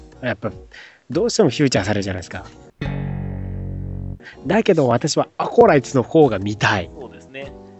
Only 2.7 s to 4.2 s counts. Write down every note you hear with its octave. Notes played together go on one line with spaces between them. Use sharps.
F#1 C#3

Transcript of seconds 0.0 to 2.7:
やっぱ、どうしてもフューチャーされるじゃないですか。